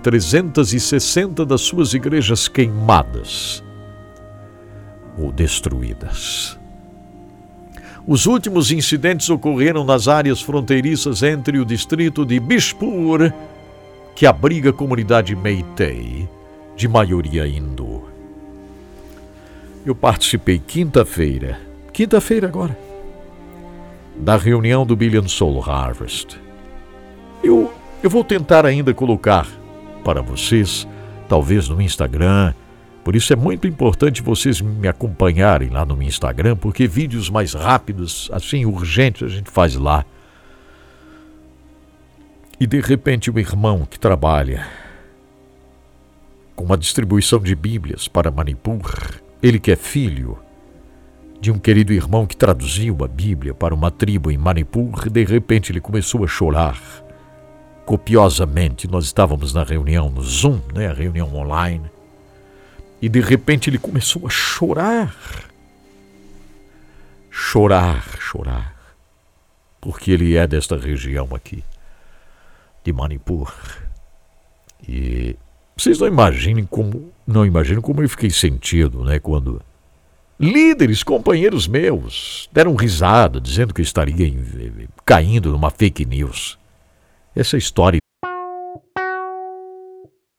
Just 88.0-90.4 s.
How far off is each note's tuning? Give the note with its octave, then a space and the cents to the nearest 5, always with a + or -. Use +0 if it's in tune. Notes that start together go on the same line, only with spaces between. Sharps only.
F#4 -45
F#4 +20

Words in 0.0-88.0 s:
360 das suas igrejas queimadas ou destruídas. Os últimos incidentes ocorreram nas áreas fronteiriças entre o distrito de Bishpur, que abriga a comunidade Meitei, de maioria hindu. Eu participei quinta-feira quinta-feira agora, da reunião do Billion Soul Harvest. Eu, eu vou tentar ainda colocar para vocês, talvez no Instagram. Por isso é muito importante vocês me acompanharem lá no Instagram, porque vídeos mais rápidos, assim, urgentes, a gente faz lá. E de repente um irmão que trabalha com uma distribuição de Bíblias para Manipur, ele que é filho de um querido irmão que traduziu a Bíblia para uma tribo em Manipur, de repente ele começou a chorar. copiosamente. Nós estávamos na reunião no Zoom, né, a reunião online, e de repente ele começou a chorar. Chorar, chorar. Porque ele é desta região aqui, de Manipur. E vocês não imaginem como, não imaginam como eu fiquei sentido, né, quando líderes, companheiros meus, deram risada dizendo que eu estaria caindo numa fake news. Essa história